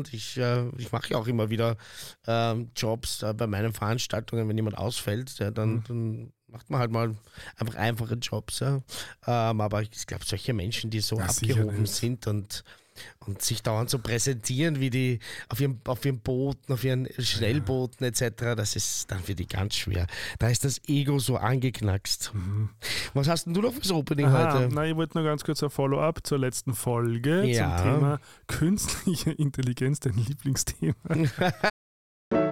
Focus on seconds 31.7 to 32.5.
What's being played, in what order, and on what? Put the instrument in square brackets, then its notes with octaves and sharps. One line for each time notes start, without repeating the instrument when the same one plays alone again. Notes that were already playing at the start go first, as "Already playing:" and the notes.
[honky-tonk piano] D#3 F#3 [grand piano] A4 C#5 E5